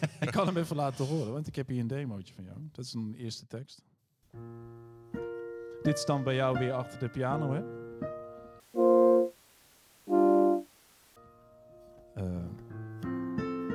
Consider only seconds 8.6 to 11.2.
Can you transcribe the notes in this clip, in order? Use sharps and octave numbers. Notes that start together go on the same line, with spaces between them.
A#3 F4 C5
G3 D4 F4